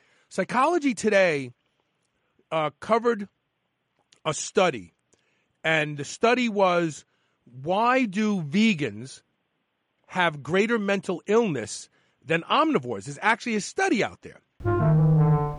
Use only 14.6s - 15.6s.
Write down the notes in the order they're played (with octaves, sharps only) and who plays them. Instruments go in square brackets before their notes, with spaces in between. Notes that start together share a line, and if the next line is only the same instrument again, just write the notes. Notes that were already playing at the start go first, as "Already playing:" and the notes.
[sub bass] G#2 [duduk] F4
[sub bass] D#3 [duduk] A3
[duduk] E3
D3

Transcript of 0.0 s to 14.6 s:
Psychology Today uh, covered a study, and the study was why do vegans have greater mental illness than omnivores. There's actually a study out there.